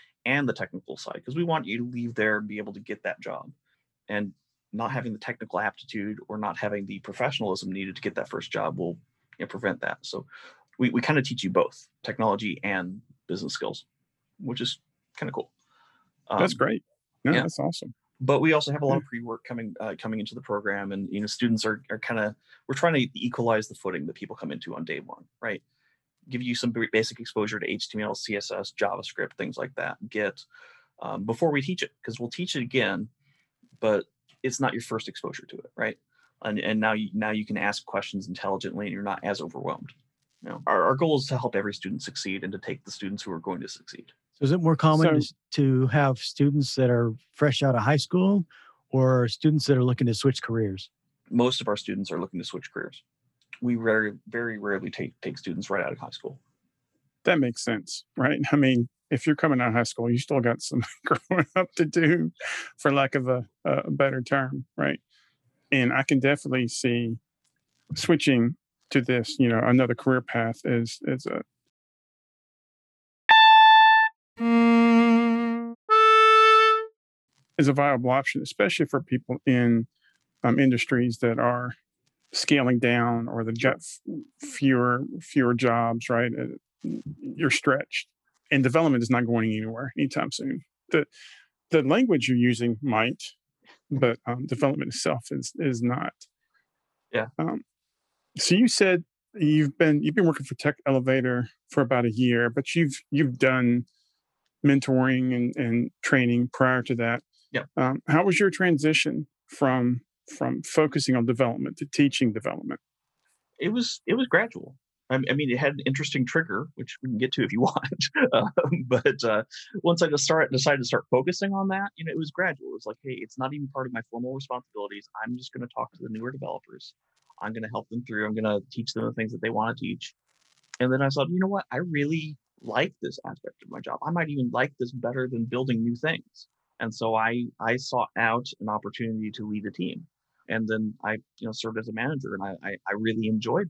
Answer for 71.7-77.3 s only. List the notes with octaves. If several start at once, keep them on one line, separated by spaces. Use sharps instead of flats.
A5
A#3
A4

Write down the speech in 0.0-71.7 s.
and the technical side because we want you to leave there and be able to get that job. And not having the technical aptitude or not having the professionalism needed to get that first job will you know, prevent that. So we, we kind of teach you both technology and business skills, which is kind of cool. Um, that's great. No, yeah. that's awesome but we also have a lot of pre-work coming uh, coming into the program and you know students are, are kind of we're trying to equalize the footing that people come into on day one right give you some basic exposure to html css javascript things like that get um, before we teach it because we'll teach it again but it's not your first exposure to it right and, and now you now you can ask questions intelligently and you're not as overwhelmed you know our, our goal is to help every student succeed and to take the students who are going to succeed so is it more common so, to have students that are fresh out of high school or students that are looking to switch careers? Most of our students are looking to switch careers. We very, very rarely take, take students right out of high school. That makes sense, right? I mean, if you're coming out of high school, you still got some growing up to do, for lack of a, a better term, right? And I can definitely see switching to this, you know, another career path is is a